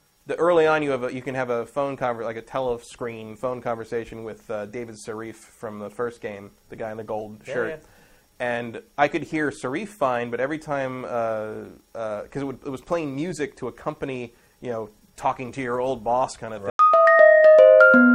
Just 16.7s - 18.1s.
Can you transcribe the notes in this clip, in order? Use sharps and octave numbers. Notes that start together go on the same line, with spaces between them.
D#6
E5
A#6
D#5
D#5
C5
F6
B3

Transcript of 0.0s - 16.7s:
the early on, you have a, you can have a phone conver- like a telescreen phone conversation with uh, David Sarif from the first game, the guy in the gold Yeah, shirt. yeah. And I could hear Sarif fine, but every time, because it, would- it was playing music to accompany, you know, talking to your old boss kind of thing.